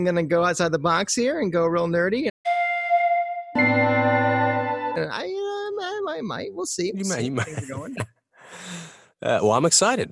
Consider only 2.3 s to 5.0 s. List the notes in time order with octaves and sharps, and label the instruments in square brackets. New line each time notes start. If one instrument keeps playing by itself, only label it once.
[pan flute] F5
[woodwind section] A2 C4 D4 [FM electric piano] B3 C7 [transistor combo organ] B4 A5 [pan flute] D5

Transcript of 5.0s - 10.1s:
And I, I, I might. We'll see. We'll You might- you might. Uh, well, I'm excited.